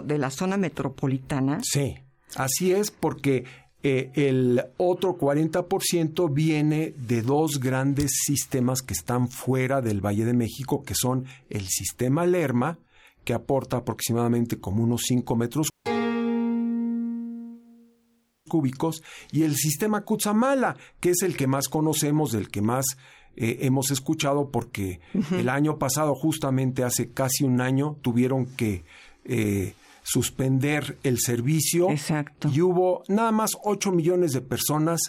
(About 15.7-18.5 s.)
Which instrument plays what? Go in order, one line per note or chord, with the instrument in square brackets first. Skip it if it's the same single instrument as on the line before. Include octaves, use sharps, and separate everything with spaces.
[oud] A#3 G#4